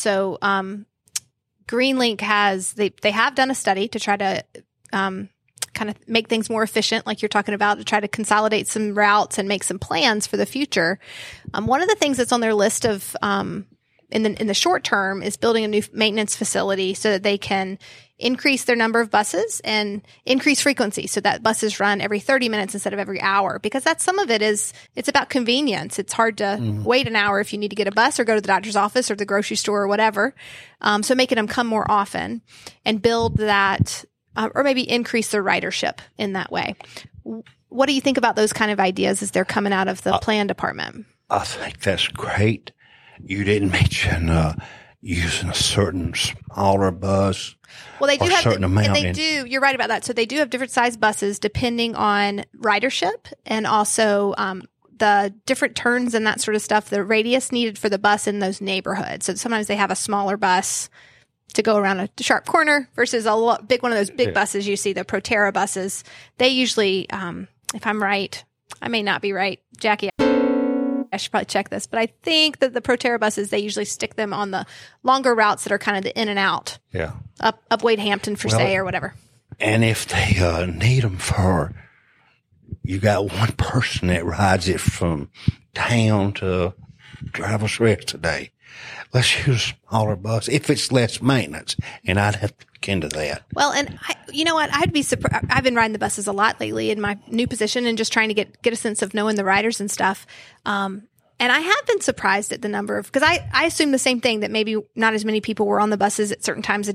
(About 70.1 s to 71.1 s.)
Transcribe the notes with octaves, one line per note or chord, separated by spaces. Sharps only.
B3 C#4 D4 A4 B4 C5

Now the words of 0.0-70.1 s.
So, um, Greenlink has they they have done a study to try to um, kind of make things more efficient, like you're talking about, to try to consolidate some routes and make some plans for the future. Um, one of the things that's on their list of um, in the in the short term is building a new maintenance facility so that they can increase their number of buses and increase frequency so that buses run every 30 minutes instead of every hour because that's some of it is it's about convenience it's hard to mm-hmm. wait an hour if you need to get a bus or go to the doctor's office or the grocery store or whatever um, so making them come more often and build that uh, or maybe increase their ridership in that way What do you think about those kind of ideas as they're coming out of the plan department? I think that's great. You didn't mention uh, using a certain smaller bus. Well, they do or have, certain and amount they in- do. You're right about that. So they do have different size buses depending on ridership and also um, the different turns and that sort of stuff. The radius needed for the bus in those neighborhoods. So sometimes they have a smaller bus to go around a sharp corner versus a lo- big one of those big buses you see, the Proterra buses. They usually, um, if I'm right, I may not be right, Jackie.